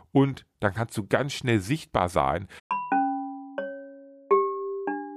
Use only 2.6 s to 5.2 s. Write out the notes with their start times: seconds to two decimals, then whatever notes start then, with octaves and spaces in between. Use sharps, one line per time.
2.71 B5
2.92 C#4
3.58 C#5
4.31 G4
4.87 D4